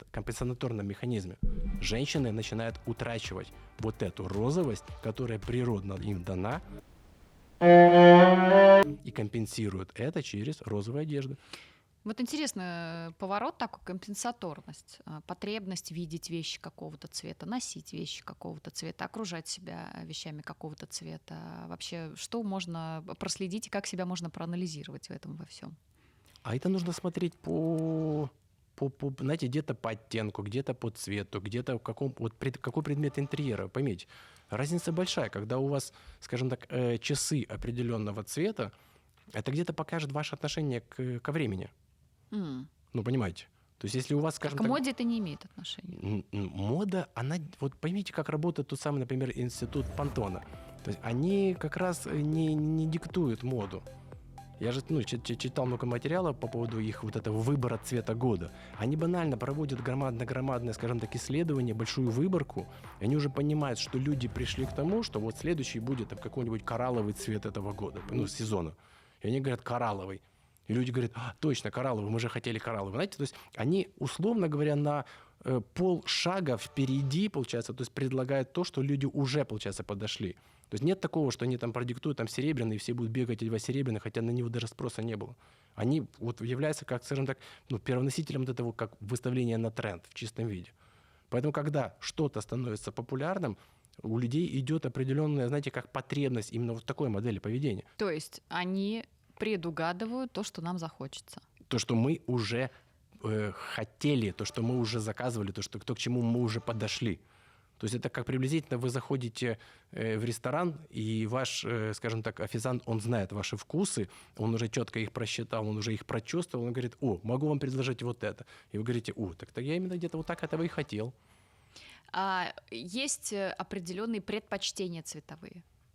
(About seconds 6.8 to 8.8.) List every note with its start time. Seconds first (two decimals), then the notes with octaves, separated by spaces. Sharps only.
7.61 F3
7.91 F3
8.20 F#3
8.50 G3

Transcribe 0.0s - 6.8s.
компенсаторном механизме. Женщины начинают утрачивать вот эту розовость, которая природно им дана,